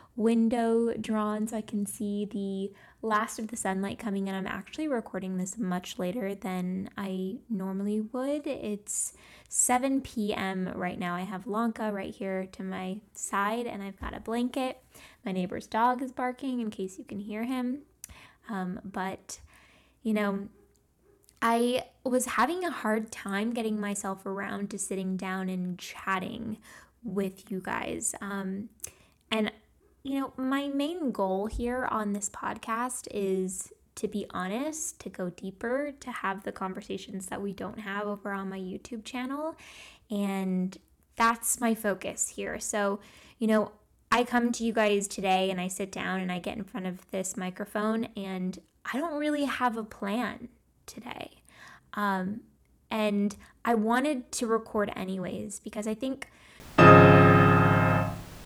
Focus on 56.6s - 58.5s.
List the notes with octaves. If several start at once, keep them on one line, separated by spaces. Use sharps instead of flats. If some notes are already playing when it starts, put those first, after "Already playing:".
G#1 C#3 F3 D#5 D#6 E7